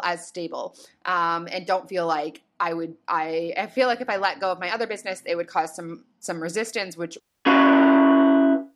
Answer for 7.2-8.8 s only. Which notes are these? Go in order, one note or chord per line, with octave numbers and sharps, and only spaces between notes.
C#4 E4 F#4 B4 F5